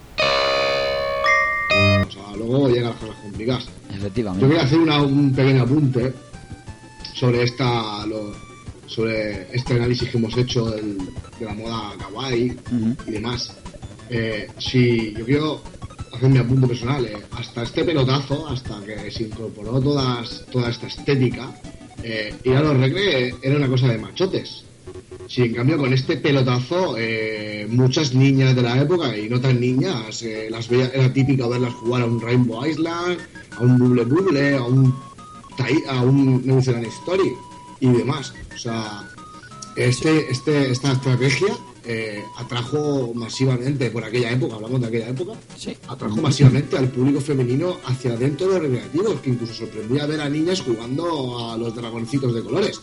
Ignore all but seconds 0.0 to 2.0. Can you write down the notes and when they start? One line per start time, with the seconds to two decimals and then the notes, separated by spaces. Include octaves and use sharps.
0.20 C#5 D#5
1.24 D6 A#6 C7
1.71 G2 D#5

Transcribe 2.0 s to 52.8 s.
o sea, luego llegan las cosas complicadas. Yo Efectivamente. quería hacer una- un pequeño apunte sobre esta lo- sobre este análisis que hemos hecho del- de la moda kawaii y demás. Eh, si yo quiero hacer mi apunte personal, eh, hasta este pelotazo, hasta que se incorporó todas, toda esta estética, eh, ir a los recre era una cosa de machotes. Si en cambio con este pelotazo, eh, muchas niñas de la época y no tan niñas, eh, las veía, era típico verlas jugar a un Rainbow Island, a un Bubble Bubble, a un, a un New Zealand Story y demás. O sea, este, este, esta estrategia eh, atrajo masivamente por aquella época, hablamos de aquella época, Sí. atrajo masivamente al público femenino hacia dentro de los recreativos, que incluso sorprendía ver a niñas jugando a los dragoncitos de colores,